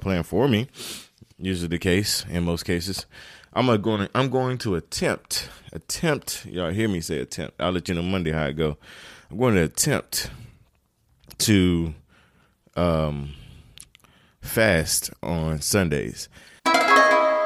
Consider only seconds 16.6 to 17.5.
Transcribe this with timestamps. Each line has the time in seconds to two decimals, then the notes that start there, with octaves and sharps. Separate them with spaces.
16.66 E4 E5
16.74 F5
16.81 E5
16.88 G#4 C#5
16.96 D#5
17.11 E4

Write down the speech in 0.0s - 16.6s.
planned for me. Usually the case in most cases. I'm going. I'm going to attempt. Attempt. Y'all hear me say attempt. I'll let you know Monday how it go. I'm going to attempt to um, fast on Sundays